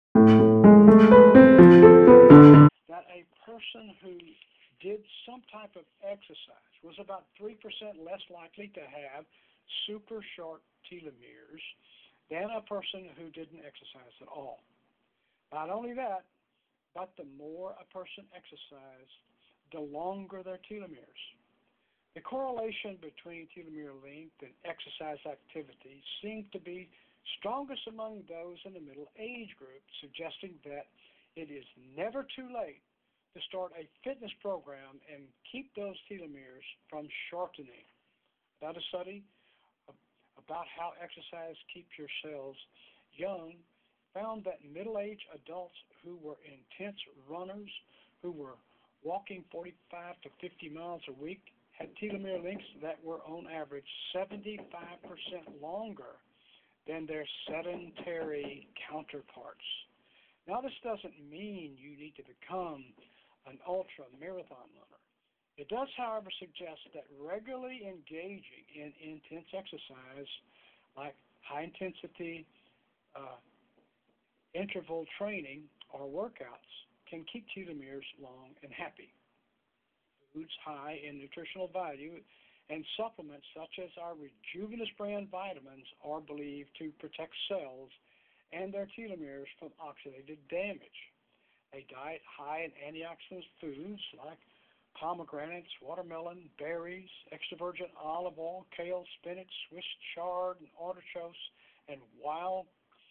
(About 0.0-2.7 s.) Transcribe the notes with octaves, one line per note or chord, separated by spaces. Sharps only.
A2
A2
G#3
A3
B4
C4
F3
A4
B3
D3
D3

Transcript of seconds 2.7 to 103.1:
that a person who did some type of exercise was about 3% less likely to have super short telomeres than a person who didn't exercise at all. Not only that, but the more a person exercised, the longer their telomeres. The correlation between telomere length and exercise activity seemed to be strongest among those in the middle age group, suggesting that it is never too late to start a fitness program and keep those telomeres from shortening. About a study about how exercise keeps your cells young found that middle aged adults who were intense runners, who were walking 45 to 50 miles a week, had telomere lengths that were on average 75% longer than their sedentary counterparts. Now, this doesn't mean you need to become an ultra marathon runner. It does, however, suggest that regularly engaging in intense exercise, like high intensity uh, interval training or workouts, can keep telomeres long and happy. Foods high in nutritional value and supplements such as our Rejuvenous brand vitamins are believed to protect cells and their telomeres from oxidative damage. A diet high in antioxidant foods like pomegranates, watermelon, berries, extra virgin olive oil, kale, spinach, Swiss chard, and artichokes, and wild